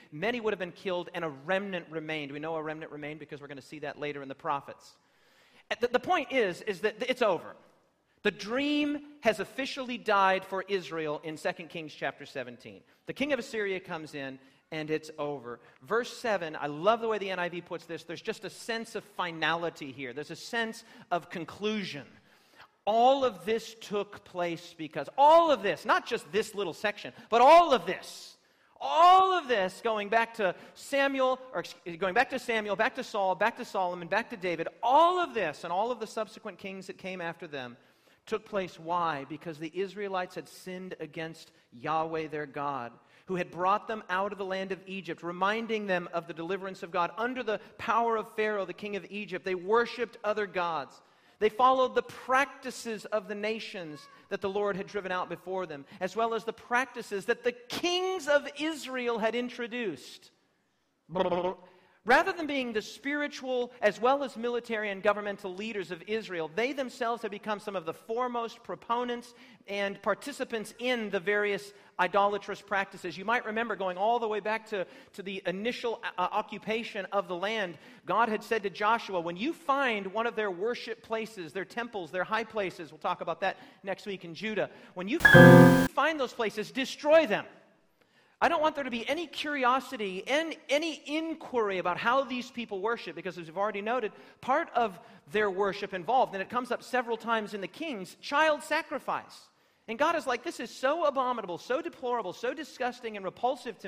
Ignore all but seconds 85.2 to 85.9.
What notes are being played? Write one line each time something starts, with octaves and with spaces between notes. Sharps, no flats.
G#6
C3 F3 B3 G6